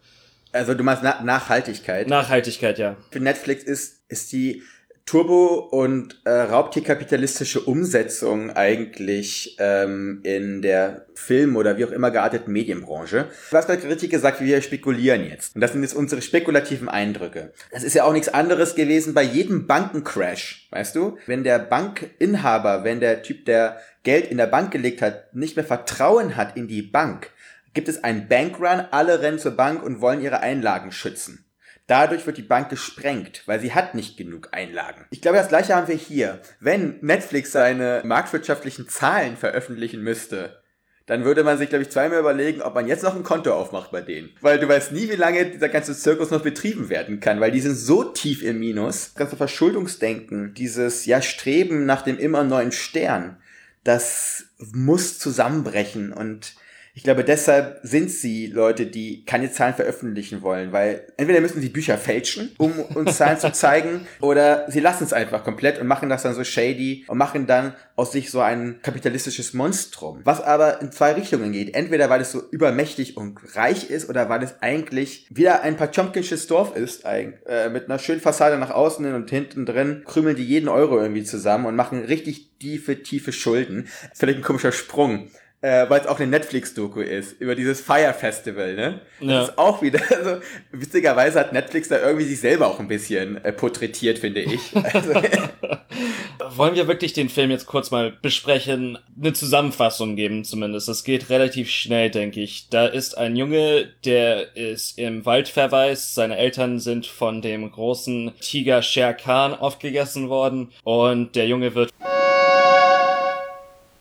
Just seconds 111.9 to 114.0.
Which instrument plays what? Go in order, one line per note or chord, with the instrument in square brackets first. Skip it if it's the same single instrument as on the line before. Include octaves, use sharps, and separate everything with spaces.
[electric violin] C#5 F#5